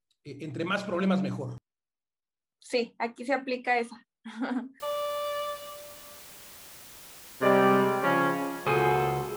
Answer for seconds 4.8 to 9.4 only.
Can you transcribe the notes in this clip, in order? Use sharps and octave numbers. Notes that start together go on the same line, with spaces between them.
D5
C3 G3 G#3 D5
C#3 F3 C#4
C#2 A#2 F#4 G#4 A4 C5 D#6